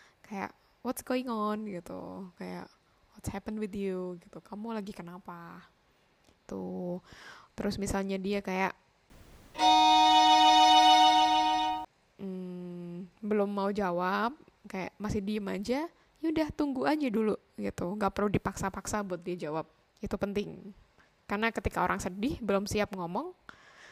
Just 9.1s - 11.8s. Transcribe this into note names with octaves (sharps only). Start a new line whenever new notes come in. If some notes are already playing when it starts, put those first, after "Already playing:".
D#4 F#5